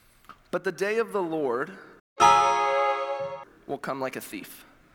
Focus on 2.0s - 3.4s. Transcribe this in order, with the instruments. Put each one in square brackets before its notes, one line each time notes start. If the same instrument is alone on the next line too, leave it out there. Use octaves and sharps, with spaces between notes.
[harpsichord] F4 G#5 B5 [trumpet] G#4 [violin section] C#5 [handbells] A#5 D#6 E6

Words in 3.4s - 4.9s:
will come like a thief.